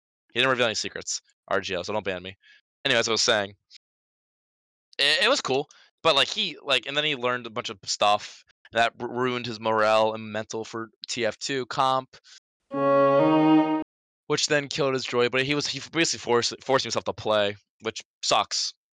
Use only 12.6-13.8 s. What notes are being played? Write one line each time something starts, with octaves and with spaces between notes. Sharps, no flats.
C#3 C#4
D#3 D#4